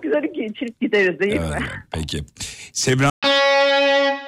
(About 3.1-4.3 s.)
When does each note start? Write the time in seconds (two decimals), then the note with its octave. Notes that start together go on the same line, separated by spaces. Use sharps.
3.24 C#4